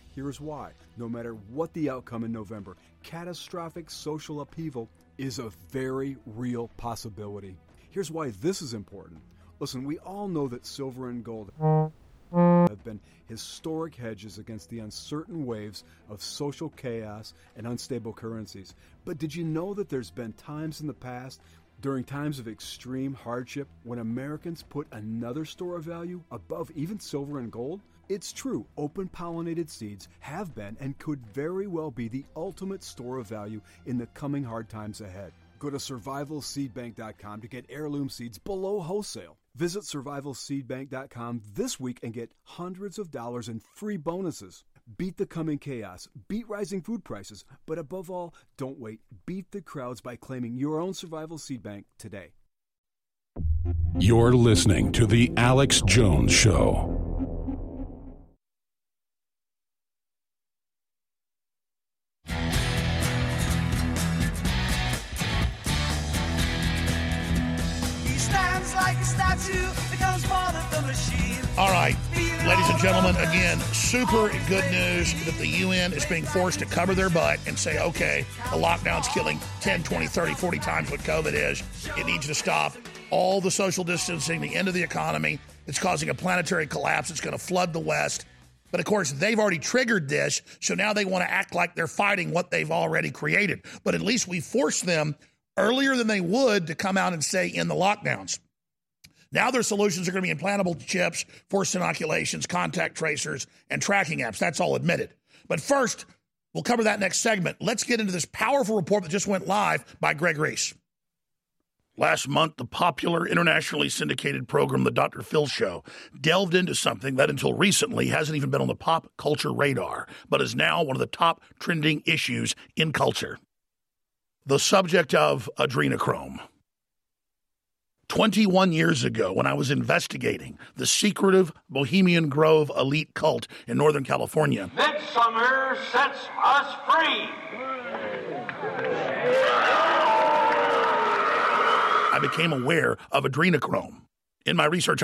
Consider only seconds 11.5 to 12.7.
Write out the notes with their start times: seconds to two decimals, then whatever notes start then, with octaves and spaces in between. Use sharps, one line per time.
11.58 D#3
12.34 F3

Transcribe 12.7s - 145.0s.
have been historic hedges against the uncertain waves of social chaos and unstable currencies. But did you know that there's been times in the past, during times of extreme hardship, when Americans put another store of value above even silver and gold? It's true, open pollinated seeds have been and could very well be the ultimate store of value in the coming hard times ahead. Go to survivalseedbank.com to get heirloom seeds below wholesale. Visit survivalseedbank.com this week and get hundreds of dollars in free bonuses. Beat the coming chaos, beat rising food prices, but above all, don't wait. Beat the crowds by claiming your own survival seed bank today. You're listening to The Alex Jones Show. All right, ladies and gentlemen, again, super good news that the UN is being forced to cover their butt and say, okay, the lockdown's killing 10, 20, 30, 40 times what COVID is. It needs to stop. All the social distancing, the end of the economy, it's causing a planetary collapse. It's going to flood the West. But of course, they've already triggered this, so now they want to act like they're fighting what they've already created. But at least we forced them earlier than they would to come out and say in the lockdowns. Now their solutions are going to be implantable chips, forced inoculations, contact tracers, and tracking apps. That's all admitted. But first, we'll cover that next segment. Let's get into this powerful report that just went live by Greg Reese. Last month, the popular internationally syndicated program, The Dr. Phil Show, delved into something that until recently hasn't even been on the pop culture radar, but is now one of the top trending issues in culture. The subject of adrenochrome. 21 years ago, when I was investigating the secretive Bohemian Grove elite cult in Northern California, Midsummer sets us free. I became aware of adrenochrome. In my research,